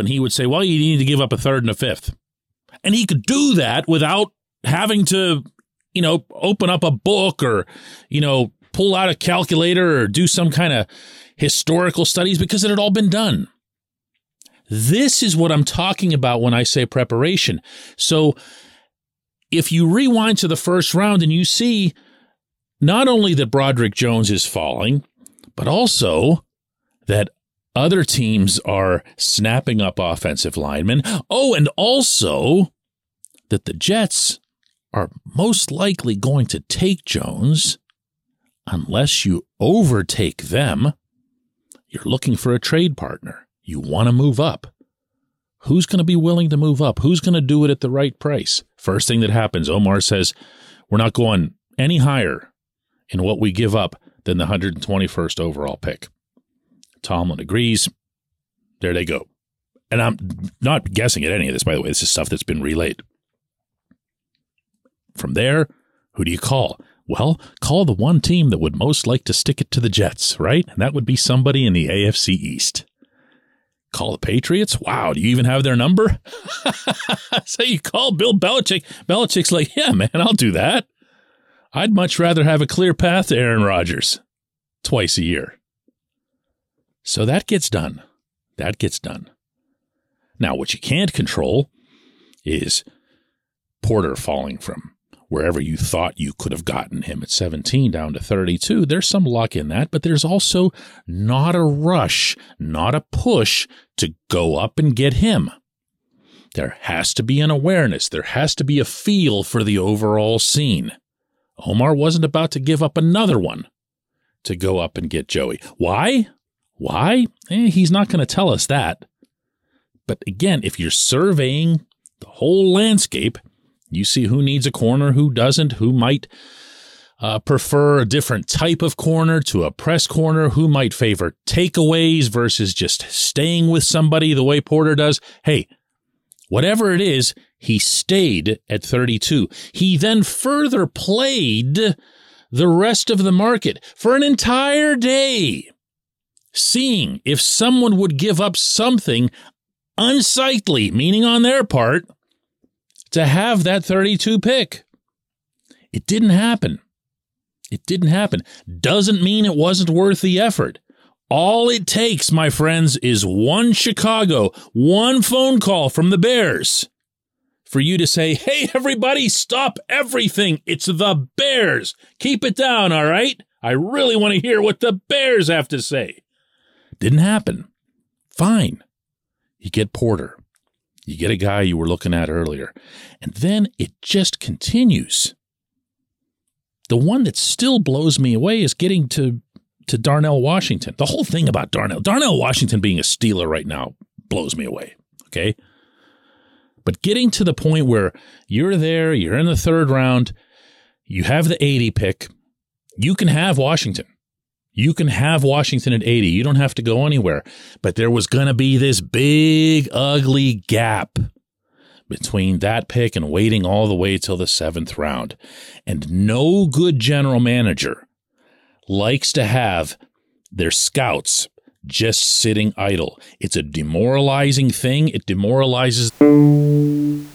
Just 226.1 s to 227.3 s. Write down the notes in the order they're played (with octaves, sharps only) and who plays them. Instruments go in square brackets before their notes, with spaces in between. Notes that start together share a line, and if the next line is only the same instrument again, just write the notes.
[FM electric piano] D3